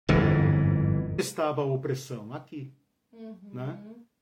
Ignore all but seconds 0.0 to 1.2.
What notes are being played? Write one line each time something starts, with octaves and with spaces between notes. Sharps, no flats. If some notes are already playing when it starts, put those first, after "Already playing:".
G1 F2 G#2 E3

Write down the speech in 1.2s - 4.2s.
estava a opressão? Aqui. Uhum. Né?